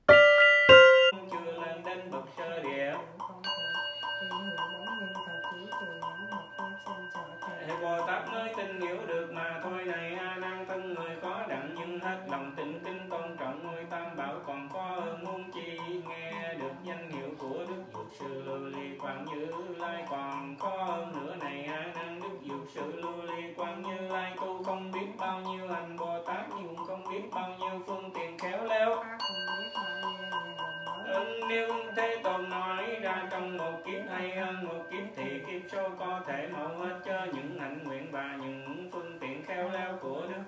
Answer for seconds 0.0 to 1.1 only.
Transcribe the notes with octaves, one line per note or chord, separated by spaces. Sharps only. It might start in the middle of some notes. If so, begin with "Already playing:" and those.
D5 F6 B6 F7
F6 B6 F7
C5 F6 B6 F7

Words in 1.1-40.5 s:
chưa lên đến bậc sơ địa. Bồ Tát mới tin hiểu được mà thôi. Này A Nan, thân người khó đặng nhưng hết lòng tịnh kinh thể mẫu hết cho những hạnh nguyện và những phương tiện khéo léo của Đức